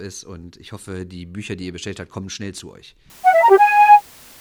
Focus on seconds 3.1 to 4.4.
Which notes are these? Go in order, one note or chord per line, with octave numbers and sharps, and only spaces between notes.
F#5
E5
A#5
G4
G#5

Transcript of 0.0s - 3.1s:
ist. Und ich hoffe, die Bücher, die ihr bestellt habt, kommen schnell zu euch.